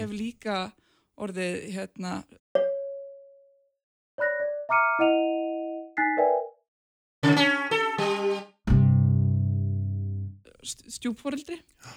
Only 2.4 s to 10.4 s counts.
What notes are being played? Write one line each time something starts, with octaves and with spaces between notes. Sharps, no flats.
C#5
C#5 D5 B5 F#6 A#6
D5
E5 A#5 D6 F6 C#7 D#7
E4 D#5 F#5 D#7 F7
D#4 G#5 F#6 A6 B6 C7
A#4 B4 D5 E5 G5 G#5
C3
C#4
A4
G3
G2 C3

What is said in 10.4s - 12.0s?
stjúpforeldri